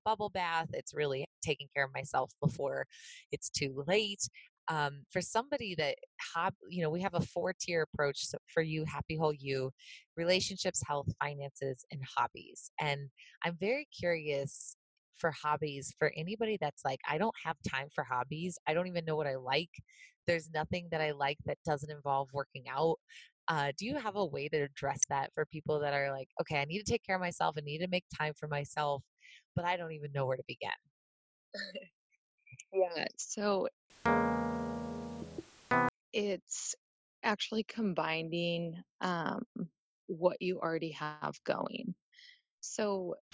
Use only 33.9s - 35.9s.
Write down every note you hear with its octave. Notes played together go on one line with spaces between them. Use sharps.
E2 C#3 E3 G#3 A#3
C3 E3 B3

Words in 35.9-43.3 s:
it's actually combining um, what you already have going. So,